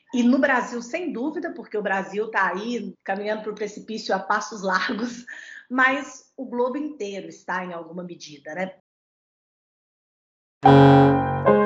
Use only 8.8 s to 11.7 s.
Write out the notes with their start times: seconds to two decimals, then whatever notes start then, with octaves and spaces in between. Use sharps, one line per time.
10.65 F#1 C#3 G5
11.45 G#3 C5 C#5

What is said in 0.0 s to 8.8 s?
E no Brasil, sem dúvida, porque o Brasil está aí caminhando para o precipício a passos largos, mas o globo inteiro está em alguma medida, né?